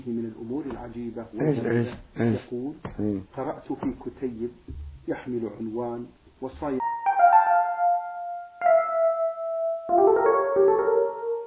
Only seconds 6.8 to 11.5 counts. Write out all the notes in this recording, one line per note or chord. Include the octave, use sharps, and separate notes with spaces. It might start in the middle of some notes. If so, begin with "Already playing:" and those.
Already playing: A#5
G5
F5
A5
F5
F5
E5
F4
G4
A4
A#4
C#5
G4
A4
A#4